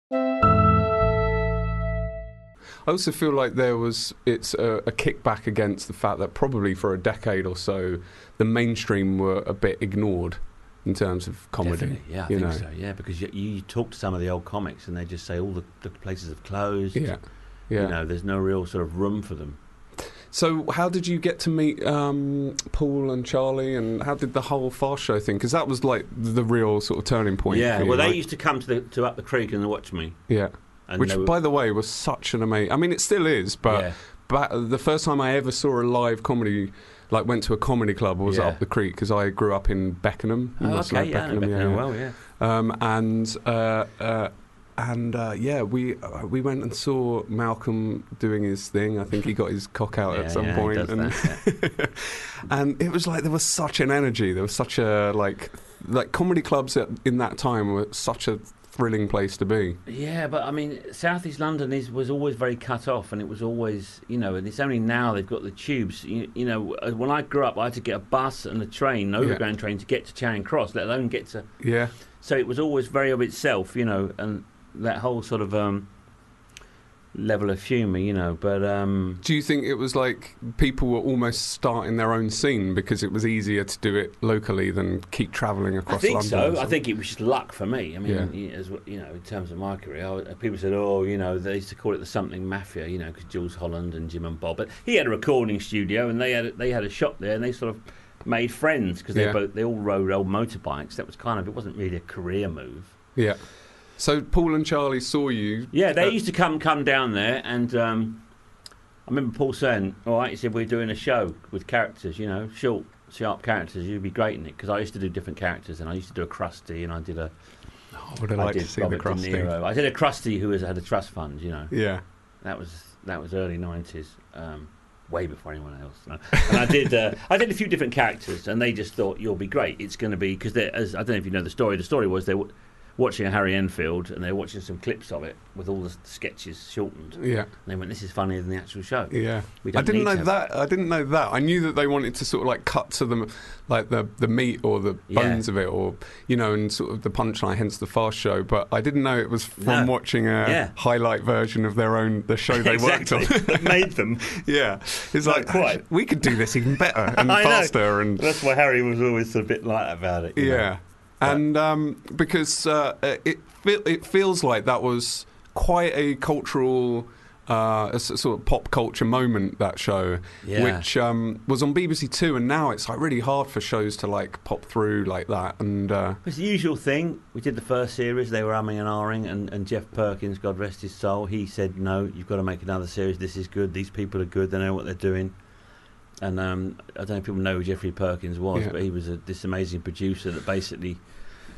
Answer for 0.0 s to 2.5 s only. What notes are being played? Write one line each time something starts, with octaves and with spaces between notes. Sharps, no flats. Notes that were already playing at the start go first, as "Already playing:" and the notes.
C4 E5
E2 G#2 A4 E6
A1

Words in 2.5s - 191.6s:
I also feel like there was it's a, a kickback against the fact that probably for a decade or so the mainstream were a bit ignored in terms of comedy. Definitely. Yeah, I you think know. so. Yeah, because you, you talk to some of the old comics, and they just say all the, the places have closed. Yeah, yeah. You know, there's no real sort of room for them. So how did you get to meet um, Paul and Charlie, and how did the whole Fast Show thing? Because that was like the real sort of turning point. yeah. you, Well, they used to come to the to up the creek and watch me. yeah. And Which, were- by the way, was such an amazing. I mean, it still is, but yeah. ba- the first time I ever saw a live comedy, like went to a comedy club, was Yeah. up the creek because I grew up in Beckenham. Oh, okay, yeah, Beckenham, Beckenham well, yeah. Um, and uh, uh, and uh, yeah, we uh, we went and saw Malcolm doing his thing. I think he got his cock out Yeah, at some yeah, point, and that, and it was like there was such an energy. There was such a like like comedy clubs at, in that time were such a thrilling place to be. Yeah, but I mean, Southeast London is was always very cut off, and it was always, you know, and it's only now they've got the tubes. You, you know, uh, when I grew up, I had to get a bus and a train, an Yeah. train, to get to Charing Cross, let alone get to. Yeah, So it was always very of itself, you know, and that whole sort of um, level of humour, you know. But um, Do you think it was like people were almost starting their own scene because it was easier to do it locally than keep travelling across? I think London? so. I think it was just luck for me. I mean, Yeah. as you know, in terms of my career, I, was- people said, "Oh, you know, they used to call it the something mafia," you know, because Jools Holland and Jim and Bob. But he had a recording studio, and they had a, they had a shop there, and they sort of made friends because they Yeah. both they all rode old motorbikes. That was kind of it wasn't really a career move. Yeah. So Paul and Charlie saw you. Yeah, they uh, used to come come down there, and um, I remember Paul saying, "All right," he said, "We're doing a show with characters, you know, short, sharp characters. You'd be great in it." Because I used to do different characters, and I used to do a crusty, and I did a I would have liked did to see Robert the De Krusty. I did a crusty who was, had a trust fund. You know, Yeah. that was that was early nineties, um, way before anyone else. No. And I did uh, I did a few different characters, and they just thought you'll be great. It's going to be because as I don't know if you know the story. The story was they were watching a Harry Enfield, and they were watching some clips of it with all the sketches shortened. And Yeah. they went, "This is funnier than the actual show." Yeah. We I didn't know that. I didn't know that. I knew that they wanted to sort of like cut to them, like the the meat or the Yeah. bones of it, or you know, and sort of the punchline. Hence the fast show. But I didn't know it was from No. watching a Yeah. highlight version of their own the show they worked on. that made them. yeah, it's Not like quite. we could do this even better and I know. faster and That's why Harry was always a bit like about it. Yeah. know. And um, because uh, it it feels like that was quite a cultural. Uh, a sort of pop culture moment that show, Yeah. which um, was on BBC Two, and now it's like really hard for shows to like pop through like that. And uh, It's the usual thing. We did the first series, they were umming and ahhing, and, and Geoff Perkins, God rest his soul, he said, No, you've got to make another series. This is good. These people are good. They know what they're doing. And um, I don't know if people know who Geoffrey Perkins was, Yeah. but he was a, this amazing producer that basically